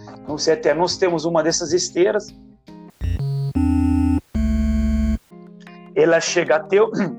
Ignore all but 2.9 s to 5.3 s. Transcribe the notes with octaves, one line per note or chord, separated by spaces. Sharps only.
A#1 F2
C#3
E2 C4 D4
G1 C#2 A3